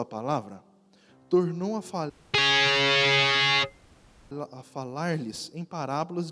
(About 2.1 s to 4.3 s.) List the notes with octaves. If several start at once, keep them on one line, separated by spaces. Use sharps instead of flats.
G#4 C#5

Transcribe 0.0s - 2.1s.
palavra, tornou a,